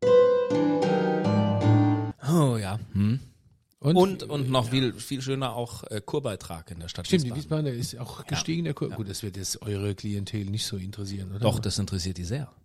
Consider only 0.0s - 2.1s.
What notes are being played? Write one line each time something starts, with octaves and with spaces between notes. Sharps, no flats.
B4 C5
E3 D4
D#3 F#3 D#4 G4 A#4
G#2 F3 D5
A2 D4 D#4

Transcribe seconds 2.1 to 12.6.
Oh ja. Hm. Und, Und, und noch viel, viel schöner auch äh, Kurbeitrag in der Stadt stimmt, die Wiesbaden. Wiesbadener ist auch gestiegen, der Kurs. Gut, das wird jetzt eure Klientel nicht so interessieren, oder? Doch, das interessiert die sehr.